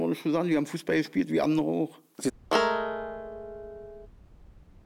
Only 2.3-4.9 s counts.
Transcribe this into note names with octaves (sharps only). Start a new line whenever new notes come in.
G#3 A3 G#4 A#4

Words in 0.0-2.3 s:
wir schon sagen, wir haben Fußball gespielt wie andere auch. Sie